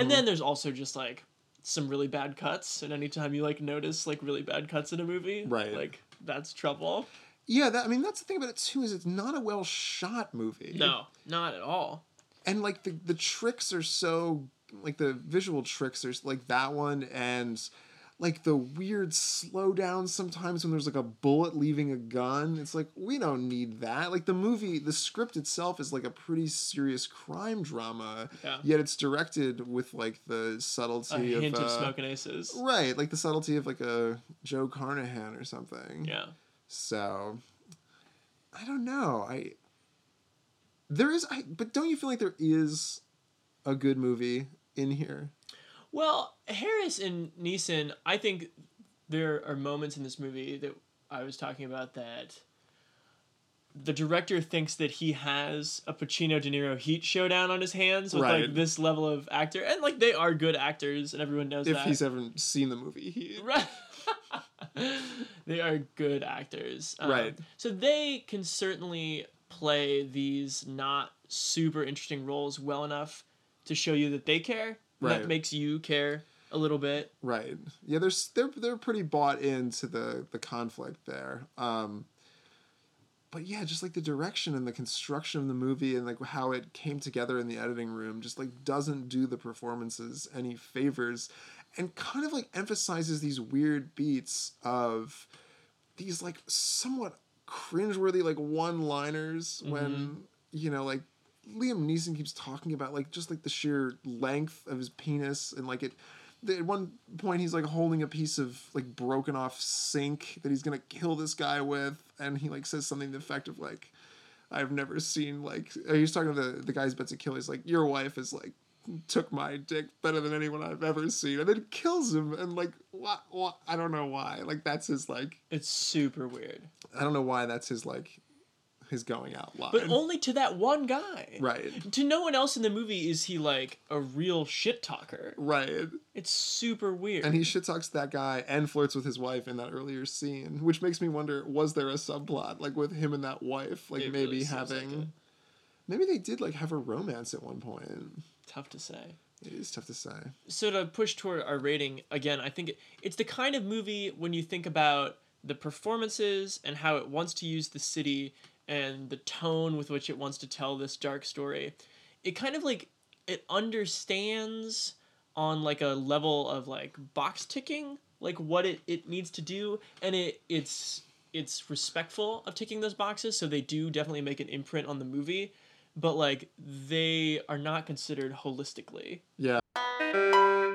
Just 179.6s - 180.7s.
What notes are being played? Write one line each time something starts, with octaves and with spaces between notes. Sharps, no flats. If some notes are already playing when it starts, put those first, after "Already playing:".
B3
D#4
G3
B5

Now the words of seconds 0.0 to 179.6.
And then there's also just like some really bad cuts and anytime you like notice like really bad cuts in a movie, Right. like that's trouble. yeah that i mean that's the thing about it too is it's not a well shot movie No, not at all. and like the the tricks are so like the visual tricks are like that one and like the weird slowdowns sometimes when there's like a bullet leaving a gun it's like we don't need that like the movie the script itself is like a pretty serious crime drama Yeah. yet it's directed with like the subtlety A of, hint of uh, smoking aces. right like the subtlety of like a joe carnahan or something Yeah. so I don't know. I there is I but don't you feel like there is a good movie in here? Well, Harris and Neeson, I think there are moments in this movie that I was talking about that the director thinks that he has a Pacino De Niro Heat showdown on his hands with Right. like this level of actor, and like they are good actors, and everyone knows that. If that. he's ever seen the movie, he Right. they are good actors. Um, Right. So they can certainly play these not super interesting roles well enough to show you that they care. Right. That makes you care a little bit. Right. Yeah, they're they're they're pretty bought into the the conflict there. Um but yeah, just like the direction and the construction of the movie and like how it came together in the editing room just like doesn't do the performances any favors and kind of like emphasizes these weird beats of these like somewhat cringeworthy like one-liners when you know like Liam Neeson keeps talking about like just like the sheer length of his penis and like it. At one point, he's like holding a piece of like broken off sink that he's gonna kill this guy with, and he like says something to the effect of like, "I've never seen like." uh, He's talking to the the guy's about to kill. He's like, "Your wife is like." took my dick better than anyone I've ever seen and then kills him and like what, what I don't know why like that's his like It's super weird. I don't know why that's his like his going out line But only to that one guy. right To no one else in the movie is he like a real shit talker. right It's super weird. and he shit talks that guy and flirts with his wife in that earlier scene, which makes me wonder: was there a subplot like with him and that wife, like It maybe really having, like maybe they did like have a romance at one point. Tough to say. It is tough to say. so to push toward our rating again i think it's the kind of movie when you think about the performances and how it wants to use the city and the tone with which it wants to tell this dark story it kind of like it understands on like a level of like box ticking like what it, it needs to do and it it's it's respectful of ticking those boxes so they do definitely make an imprint on the movie but like they are not considered holistically Yeah.